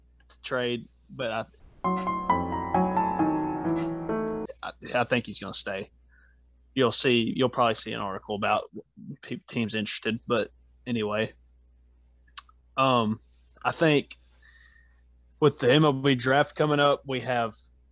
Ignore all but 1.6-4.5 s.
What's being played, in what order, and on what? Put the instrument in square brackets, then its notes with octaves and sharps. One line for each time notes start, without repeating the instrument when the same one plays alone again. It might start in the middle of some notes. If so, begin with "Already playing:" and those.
[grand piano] F#3 C6
C6
F2 B5
A#5
F#3 G#5
A5
D#3 G#5
E3
A3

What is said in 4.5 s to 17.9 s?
I, I think he's going to stay. You'll see. You'll probably see an article about teams interested. But anyway, um, I think with the MLB draft coming up, we have